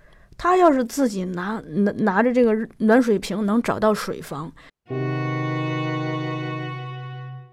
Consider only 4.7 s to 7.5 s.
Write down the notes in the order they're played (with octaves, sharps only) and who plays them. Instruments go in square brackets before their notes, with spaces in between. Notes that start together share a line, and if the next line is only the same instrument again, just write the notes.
[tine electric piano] C3 [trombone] D#3 [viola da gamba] F#4 B4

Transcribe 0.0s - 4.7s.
他要是自己拿拿拿着这个暖水瓶能找到水房，